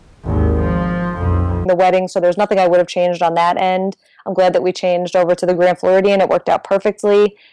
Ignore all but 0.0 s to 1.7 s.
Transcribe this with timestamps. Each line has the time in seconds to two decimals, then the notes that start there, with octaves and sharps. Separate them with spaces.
0.24 G#1 D#2
0.60 F3
1.17 B1 F2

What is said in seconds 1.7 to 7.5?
the wedding. So there's nothing I would have changed on that end. I'm glad that we changed over to the Grand Floridian. It worked out perfectly,